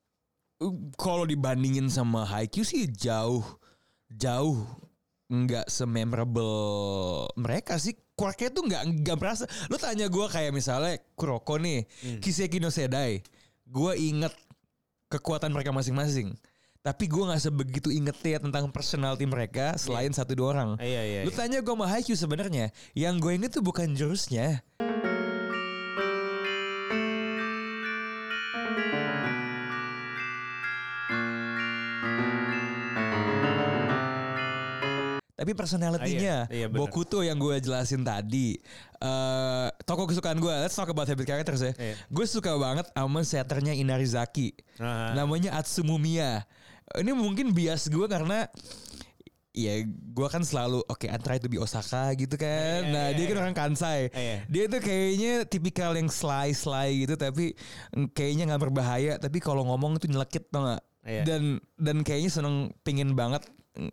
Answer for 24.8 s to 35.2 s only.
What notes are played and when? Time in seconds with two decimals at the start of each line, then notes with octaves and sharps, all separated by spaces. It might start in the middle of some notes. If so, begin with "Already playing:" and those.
Already playing: G#3 A#3
24.89 A3
25.04 F#3 F6 A#6 C#7
25.50 D6 F6 A#6 D7 F7
25.97 G3 C#6 E6 G6 A#6 D7
26.44 A6 C7 D#7 F#7
26.90 A3 A6 C#7 E7
27.37 D6 G6 A#6
27.83 F#6 A6 D7
28.30 F6 A#6 D#7 F#7
28.54 A#3
28.65 A3
28.76 G#3 G#6 B6 D7 F7
28.92 D3
29.08 C#3
29.23 B2 F#6 B6 D7
29.70 D6 F#6 A#6
30.16 G6 C7 E7
30.63 F6 G#6 C7
31.09 A#2 C#6 F#6 A6 C7
31.56 F6 A#6 D7 F7
32.03 A#2 D#6 G#6 B6
32.18 B2
32.49 A6 C7 E7
32.96 A2 F#6 A#6 C#7 E7
33.12 G#2
33.27 C#3
33.43 D3 E6 A6 C7 F7
33.58 D3
33.74 B2
33.89 C3 D6 F#6 A#6
34.35 F6 A6 C7 D#7 F#7
34.82 C#3 A6 C7 D#7 F#7
34.98 C#3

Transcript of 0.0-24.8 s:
uh, kalau dibandingin sama Haikyuu sih jauh jauh nggak sememorable mereka sih quirknya tuh nggak nggak berasa lu tanya gue kayak misalnya Kuroko nih Hmm. Kiseki no Sedai gue inget kekuatan mereka masing-masing. Tapi gue nggak sebegitu ingetnya tentang personality mereka selain satu dua orang. Iya, iya, lu iya. tanya gue sama Haikyuu sebenarnya yang gue inget tuh bukan jurusnya